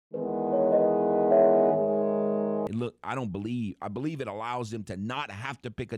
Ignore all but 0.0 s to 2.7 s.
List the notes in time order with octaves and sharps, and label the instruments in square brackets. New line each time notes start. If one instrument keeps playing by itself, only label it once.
[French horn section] E2 D#3 G#3 B3 [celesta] B4
[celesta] C#5
B4 D#5
C#5 E5
[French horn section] G#2 D#3 G#3 D#4